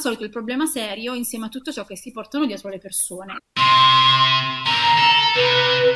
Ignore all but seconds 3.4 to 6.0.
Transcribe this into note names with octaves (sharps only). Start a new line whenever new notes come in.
C3 C6
D3 C4 A#5
A4
C3 B4